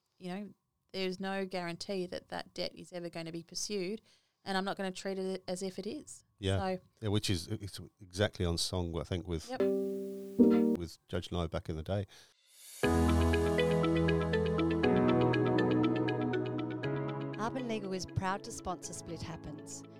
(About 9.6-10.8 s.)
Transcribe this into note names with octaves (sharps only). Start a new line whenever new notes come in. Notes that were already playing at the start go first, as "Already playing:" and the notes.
Already playing: G3 C4 G4 D5
G3 A#3 D#4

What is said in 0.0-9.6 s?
you know there's no guarantee that that debt is ever going to be pursued and I'm not going to treat it as if it is. Yeah. So Yeah, which is it's exactly on song, I think, with, Yep.